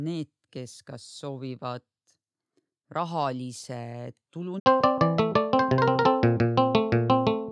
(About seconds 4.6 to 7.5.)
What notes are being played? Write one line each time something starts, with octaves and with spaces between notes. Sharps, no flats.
C4 C5
C4 D5
E3 D5
A3 E5
A3 D5
C4
C5
C3
C5
A#4
C4
A#4
C4 A4
A#2
A#2
C4
A3
A#2
C4
A3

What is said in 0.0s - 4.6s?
need, kes kas soovivad rahalise tulu